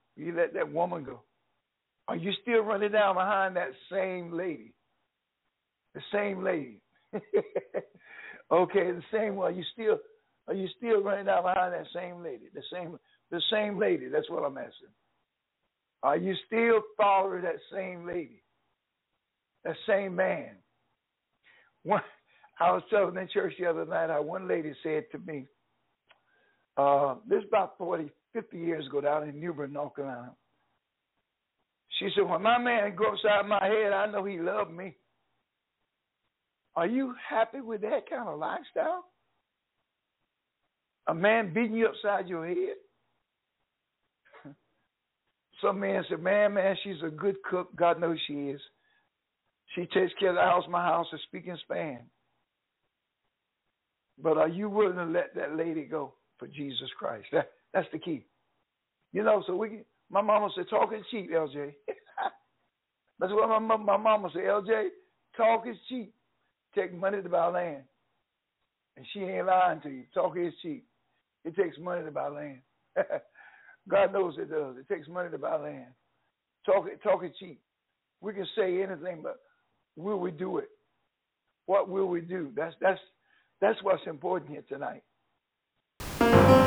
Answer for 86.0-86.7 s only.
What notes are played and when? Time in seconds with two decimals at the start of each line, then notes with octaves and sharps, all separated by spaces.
86.21 A#3
86.32 G#1 G2 F3 C4
86.48 C4